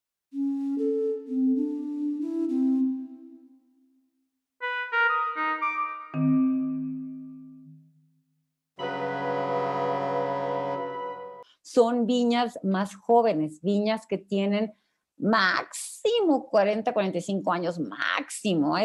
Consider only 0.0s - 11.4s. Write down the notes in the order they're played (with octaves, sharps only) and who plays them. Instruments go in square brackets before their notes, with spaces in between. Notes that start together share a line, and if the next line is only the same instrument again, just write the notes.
[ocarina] C#4
A4
C4
D4
E4
C4
[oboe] B4
A#4
D#6
D#4
D6
[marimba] D#3 C4
[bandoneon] G2 C#3 F#3 [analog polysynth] B4 B5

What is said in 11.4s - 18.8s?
son viñas más jóvenes, viñas que tienen máximo 40, 45 años, máximo, ¿eh?